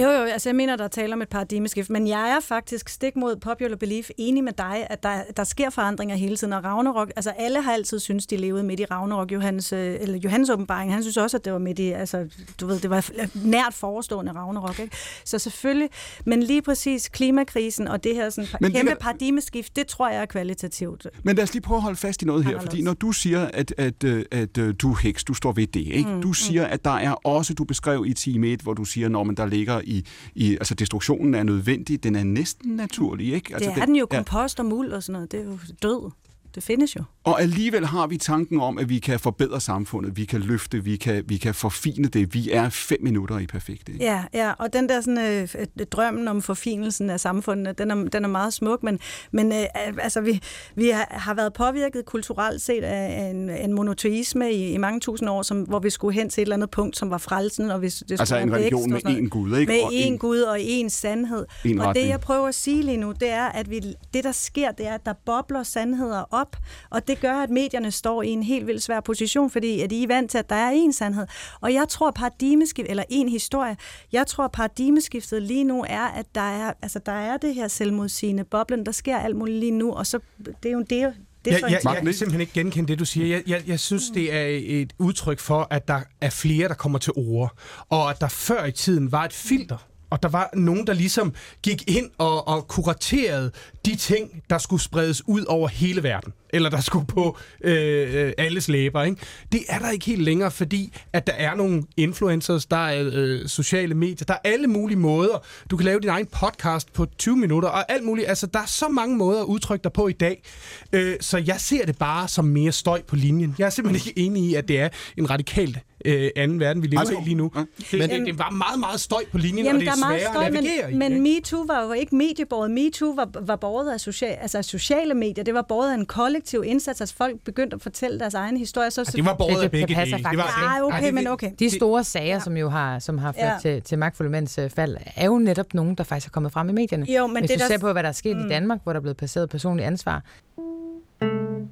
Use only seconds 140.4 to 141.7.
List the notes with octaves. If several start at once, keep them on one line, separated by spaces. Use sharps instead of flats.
E4
C3 G#3 A3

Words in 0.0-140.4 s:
Jo, jo, altså jeg mener, der er tale om et paradigmeskift, men jeg er faktisk stik mod popular belief enig med dig, at der, der sker forandringer hele tiden, og Ragnarok, altså alle har altid synes de levede midt i Ragnarok, Johannes, øh, eller Johannes åbenbaring, han synes også, at det var midt i, altså du ved, det var nært forestående Ragnarok, ikke? Så selvfølgelig, men lige præcis klimakrisen og det her sådan, Men men det kæmpe der- paradigmeskift, det tror jeg er kvalitativt. Men lad os lige prøve at holde fast i noget her, fordi når du siger, at, at, øh, at, at du er heks, du står ved det, ikke? Mm, du siger, at der er også, du beskrev i time 1, hvor du siger, når man der ligger i, i, altså destruktionen er nødvendig, den er næsten naturlig, ikke? Altså, Det er den jo ja. kompost og muld og sådan noget, det er jo død. Det findes jo. Og alligevel har vi tanken om, at vi kan forbedre samfundet, vi kan løfte, vi kan, vi kan forfine det. Vi er fem minutter i perfekt. Ikke? Ja, ja, og den der sådan, øh, øh, drømmen om forfinelsen af samfundet, den er, den er meget smuk, men, men øh, altså, vi, vi har, været påvirket kulturelt set af en, en monoteisme i, i mange tusind år, som, hvor vi skulle hen til et eller andet punkt, som var frelsen. Og hvis det Altså en religion vækst med én Gud, ikke? Med Og én én- Gud og én sandhed. En og retning. det, jeg prøver at sige lige nu, det er, at vi, det, der sker, det er, at der bobler sandheder op, og det gør, at medierne står i en helt vildt svær position, fordi at I er vant til, at der er én sandhed. Og jeg tror, paradigmeskift, eller en historie, jeg tror, paradigmeskiftet lige nu er, at der er, altså, der er det her selvmodsigende boblen, der sker alt muligt lige nu, og så det er jo det, det er Jeg, jeg, jeg kan simpelthen ikke genkende det, du siger. Jeg, jeg, jeg synes, det er et udtryk for, at der er flere, der kommer til ord. Og at der før i tiden var et filter. Og der var nogen, der ligesom gik ind og, og kuraterede de ting, der skulle spredes ud over hele verden. Eller der skulle på øh, øh, alles læber. Ikke? Det er der ikke helt længere, fordi at der er nogle influencers, der er øh, sociale medier, der er alle mulige måder. Du kan lave din egen podcast på 20 minutter, og alt muligt. Altså, der er så mange måder at udtrykke dig på i dag. Øh, så jeg ser det bare som mere støj på linjen. Jeg er simpelthen ikke enig i, at det er en radikal øh, anden verden, vi lever Altså, i lige nu. ja. Det, det, det var meget, meget støj på linjen, Jamen, og det er er meget sværere støj, at navigere i. men, men? MeToo var jo ikke mediebåret. MeToo var, var båret af, social, altså sociale medier, det var båret af en kollektiv indsats, at folk begyndte at fortælle deres egen historie. Så, Ja, det var båret af begge det passer dele. Det var, faktisk Nej, okay, Ej, det- men okay. De store sager, som jo har, som har ført Ja. til, til magtfulde mænds øh, fald, er jo netop nogen, der faktisk er kommet frem i medierne. Jo, men Hvis det du der- ser på, hvad der er sket mm. i Danmark, hvor der er blevet placeret personligt ansvar,